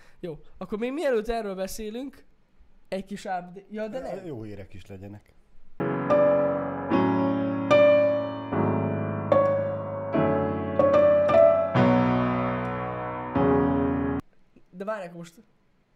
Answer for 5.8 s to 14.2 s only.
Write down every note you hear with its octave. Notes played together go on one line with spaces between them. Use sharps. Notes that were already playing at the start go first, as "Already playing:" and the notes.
Already playing: F#1 F#2 C#3 E3 B3
D5
A2 F#3 C#4
D5
G#1 G#2 F#3 A3 E4
C#5
F#2 D3 A3 E4
C#5
D5
D5
E5
B1 B2 F#3
E1 E2 C#3 F#3 C#4